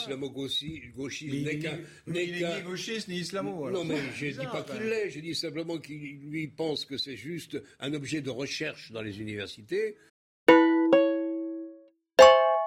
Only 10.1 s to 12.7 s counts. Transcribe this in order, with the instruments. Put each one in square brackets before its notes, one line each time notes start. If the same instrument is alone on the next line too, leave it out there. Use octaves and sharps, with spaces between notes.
[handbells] E4 [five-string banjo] B4
[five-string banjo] C#5
[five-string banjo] C5 [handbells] E5 G#5 C#6